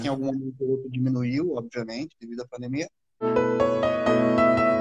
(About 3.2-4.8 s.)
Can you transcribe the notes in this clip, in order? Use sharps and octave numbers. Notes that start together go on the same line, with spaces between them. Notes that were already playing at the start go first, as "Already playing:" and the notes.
Already playing: B2 A3 E4 A4
B4
C#5
D#5
B2 A3 E4 D#5
E5
E5